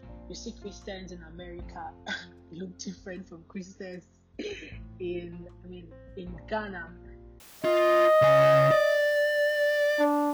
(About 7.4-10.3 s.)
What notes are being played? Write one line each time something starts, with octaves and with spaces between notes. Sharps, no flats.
F4 D#5
C#3 G#5
D5
D4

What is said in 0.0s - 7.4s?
You see Christians in America look different from Christians in I mean in Ghana,